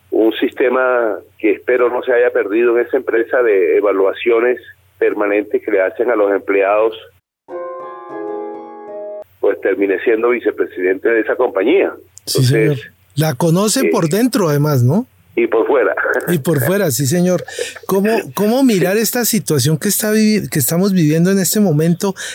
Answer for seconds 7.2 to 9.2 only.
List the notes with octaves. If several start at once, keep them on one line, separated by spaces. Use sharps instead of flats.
F4 F#4 C5 A#5
D5 G#5
E4 G#4 G#5
A#3 D6
C#6
D#5